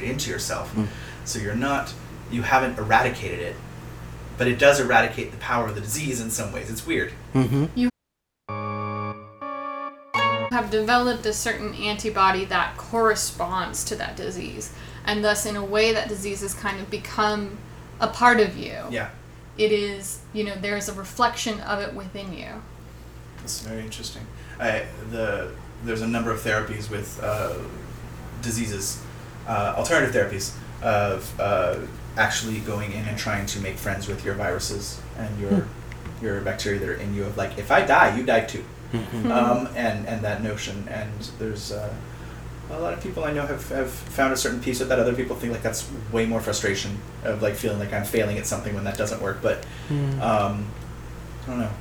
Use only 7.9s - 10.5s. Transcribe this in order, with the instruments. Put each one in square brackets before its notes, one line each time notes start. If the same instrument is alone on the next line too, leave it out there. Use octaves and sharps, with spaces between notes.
[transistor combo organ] G#2 C#5 D6
C#4 D5
[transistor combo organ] A2 A#3 [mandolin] C#5 A#5 C#6